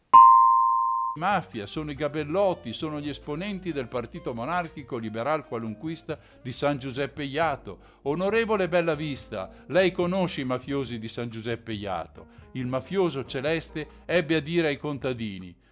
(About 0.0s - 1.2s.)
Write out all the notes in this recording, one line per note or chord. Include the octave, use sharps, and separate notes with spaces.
A#5 C6